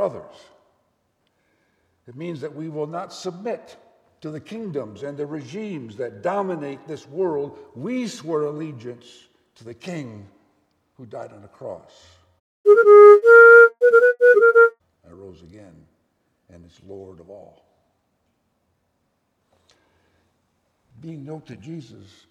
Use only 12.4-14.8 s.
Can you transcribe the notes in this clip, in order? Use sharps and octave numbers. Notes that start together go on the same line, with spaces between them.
G#4
A#4
G#4
A#4
B4
A#4
B4
B4
G#4
A#4
A#4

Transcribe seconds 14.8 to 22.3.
and rose again and is Lord of all. Being yoked to Jesus